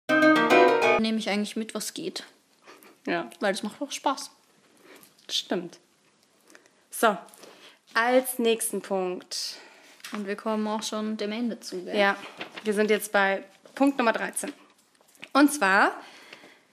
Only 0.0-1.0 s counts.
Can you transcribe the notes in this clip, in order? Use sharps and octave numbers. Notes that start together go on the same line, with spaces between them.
C4 D#4
D#4
F3 A#3
C4 D4 D#4 F4 F#4 B4
A#4
B2 A3 G#5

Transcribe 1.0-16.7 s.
nehme ich eigentlich mit, was geht. Ja. Weil es macht auch Spaß. Stimmt. So, als nächsten Punkt. Und wir kommen auch schon dem Ende zu. Gell? Ja, wir sind jetzt bei Punkt Nummer 13. Und zwar